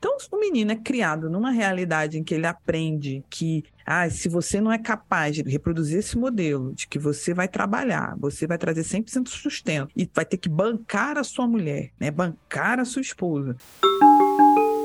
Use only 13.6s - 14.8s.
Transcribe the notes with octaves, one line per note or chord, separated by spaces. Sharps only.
G4 E6
D4
G4
D4
A4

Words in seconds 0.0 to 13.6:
Então, o menino é criado numa realidade em que ele aprende que ah, se você não é capaz de reproduzir esse modelo, de que você vai trabalhar, você vai trazer 100% sustento e vai ter que bancar a sua mulher, né? Bancar a sua esposa.